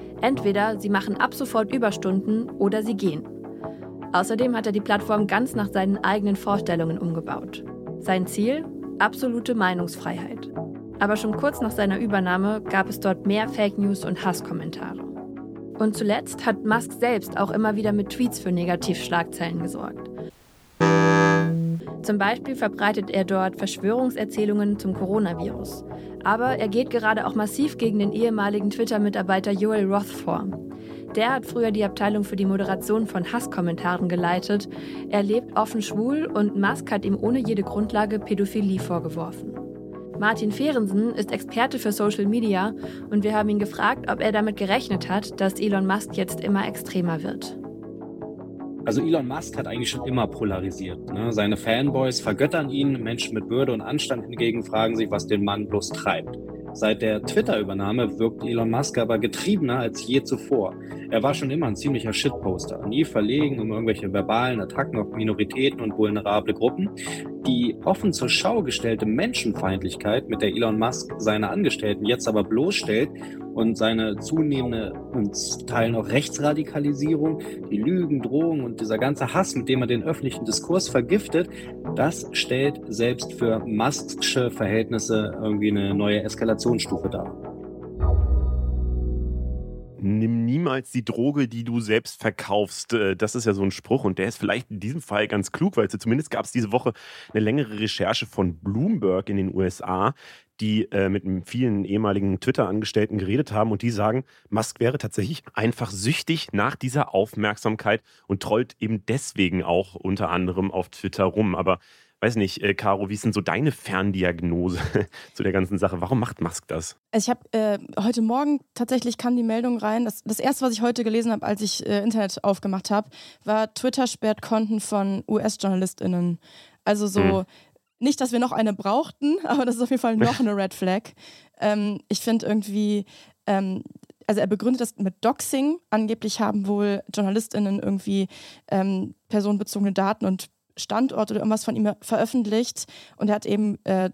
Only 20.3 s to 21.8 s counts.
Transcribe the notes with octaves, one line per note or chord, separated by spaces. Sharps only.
G2 E3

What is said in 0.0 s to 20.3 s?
Entweder sie machen ab sofort Überstunden oder sie gehen. Außerdem hat er die Plattform ganz nach seinen eigenen Vorstellungen umgebaut. Sein Ziel? Absolute Meinungsfreiheit. Aber schon kurz nach seiner Übernahme gab es dort mehr Fake News und Hasskommentare. Und zuletzt hat Musk selbst auch immer wieder mit Tweets für Negativschlagzeilen gesorgt.